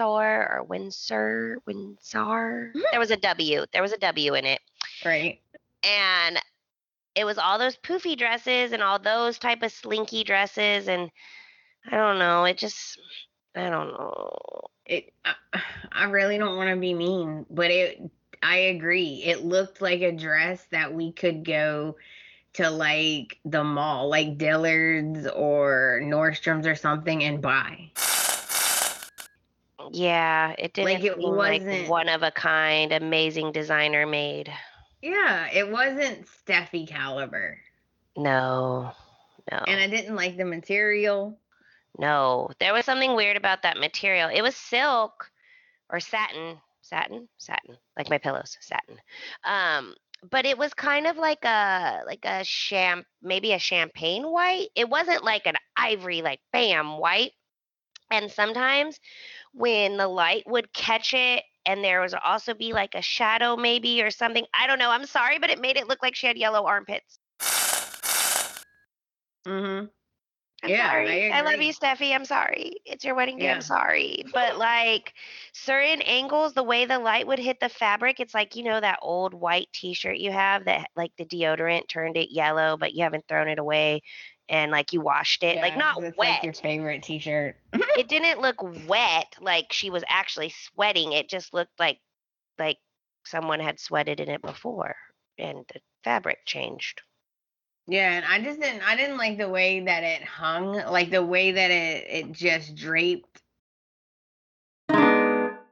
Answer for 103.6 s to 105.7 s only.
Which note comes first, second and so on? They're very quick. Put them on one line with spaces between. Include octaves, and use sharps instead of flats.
D#4 G#3 D4 B3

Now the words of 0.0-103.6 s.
or Windsor Windsor. Mm-hmm. There was a W. There was a W in it, Right. and it was all those poofy dresses and all those type of slinky dresses, and I don't know. It just I don't know. it I, I really don't want to be mean but it i agree it looked like a dress that we could go to like the mall like dillard's or nordstrom's or something and buy Yeah, it didn't Like, it seem like one of a kind, amazing designer made. yeah it wasn't steffy caliber No, no, and i didn't like the material no. There was something weird about that material. It was silk or satin, satin, satin, like my pillows, satin. Um, but it was kind of like a like a champ, maybe a champagne white. It wasn't like an ivory, like bam white. And sometimes when the light would catch it and there was also be like a shadow maybe or something. I don't know. I'm sorry, but it made it look like she had yellow armpits. mm-hmm I'm Yeah, sorry. I love you, Steffy. I'm sorry. It's your wedding day. Yeah. I'm sorry. But like certain angles, the way the light would hit the fabric, it's like, you know, that old white t shirt you have that like the deodorant turned it yellow, but you haven't thrown it away and like you washed it. like not it's wet. like your favorite t-shirt it didn't look wet like she was actually sweating. It just looked like like someone had sweated in it before and the fabric changed. Yeah, and I just didn't I didn't like the way that it hung, like the way that it it just draped.